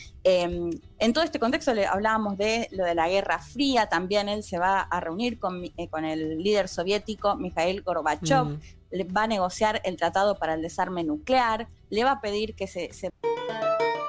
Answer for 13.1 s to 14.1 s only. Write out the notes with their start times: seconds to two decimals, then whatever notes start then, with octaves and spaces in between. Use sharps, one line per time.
13.24 A#4
13.37 B4
13.49 A3
13.62 E5
13.80 A#4
13.95 D5